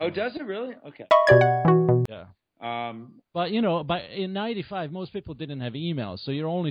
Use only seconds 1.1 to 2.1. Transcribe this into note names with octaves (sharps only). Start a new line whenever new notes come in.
D#5 E5 B5 C#6
B2 G4 D5 G#6
F#5
E3 F#4
B2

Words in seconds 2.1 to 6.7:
Yeah. Um, but you know, by in '95, most people didn't have emails, so you're only